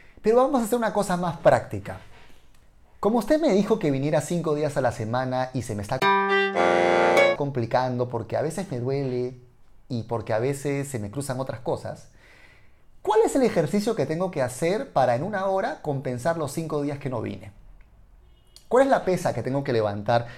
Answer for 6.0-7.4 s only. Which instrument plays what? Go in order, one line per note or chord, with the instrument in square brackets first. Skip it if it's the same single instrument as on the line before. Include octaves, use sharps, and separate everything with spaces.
[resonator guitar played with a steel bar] G3
[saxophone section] G4
F2 A#2
[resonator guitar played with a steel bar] C#5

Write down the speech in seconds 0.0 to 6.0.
pero vamos a hacer una cosa más práctica. Como usted me dijo que viniera cinco días a la semana y se me está